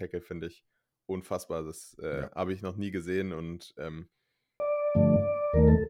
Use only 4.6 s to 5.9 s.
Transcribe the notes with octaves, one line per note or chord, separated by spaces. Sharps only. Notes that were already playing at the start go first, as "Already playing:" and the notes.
Already playing: D5
G2 D3 F3 A3
D#2 D#3 A3 A#4
A4